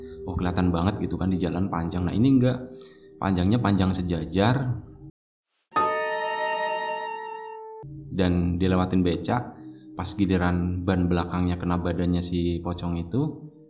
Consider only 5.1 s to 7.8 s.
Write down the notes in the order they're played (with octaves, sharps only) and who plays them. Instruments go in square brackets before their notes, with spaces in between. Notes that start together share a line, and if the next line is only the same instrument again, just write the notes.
[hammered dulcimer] A4 [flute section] D#5 [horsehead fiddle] A#5 [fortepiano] D#6